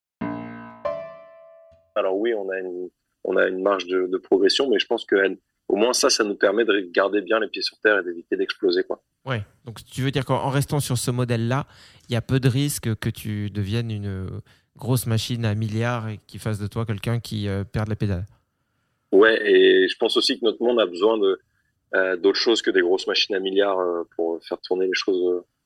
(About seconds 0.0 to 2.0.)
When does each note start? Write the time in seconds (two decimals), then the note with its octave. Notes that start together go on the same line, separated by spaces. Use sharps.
0.21 A#1
0.85 D5 E5 C6